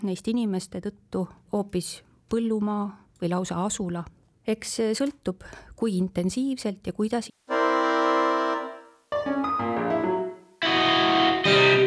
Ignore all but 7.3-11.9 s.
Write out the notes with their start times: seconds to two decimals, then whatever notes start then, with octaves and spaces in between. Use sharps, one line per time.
7.50 C4 E4 A#4 C5 D5
9.12 D5
9.26 C#4
9.44 D#6
9.59 A#2
9.77 A#1
9.90 E4
10.03 F#3
10.63 E4 F#4 D#5
11.45 C3 E3 G3 D#5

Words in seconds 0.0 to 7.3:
neist inimeste tõttu hoopis põllumaa või lausa asula. eks sõltub, kui intensiivselt ja kuidas